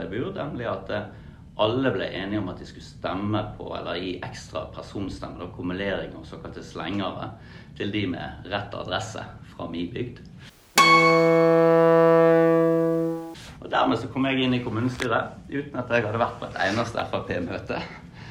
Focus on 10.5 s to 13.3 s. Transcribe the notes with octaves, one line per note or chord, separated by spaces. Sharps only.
E3 C#6